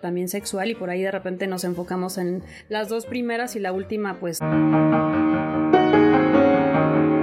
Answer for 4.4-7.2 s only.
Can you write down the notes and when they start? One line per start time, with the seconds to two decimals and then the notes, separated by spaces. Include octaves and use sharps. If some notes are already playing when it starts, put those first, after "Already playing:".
Already playing: D#2 D#3
4.52 D#2
4.73 D#3
4.92 D#3
5.13 D#2
5.33 D#2
5.53 D#2
5.73 D#3 F#4
5.93 D#2 G#4
6.13 D#2 C4
6.33 D#2 C#4
6.54 D#2
6.74 D#3
6.94 D#2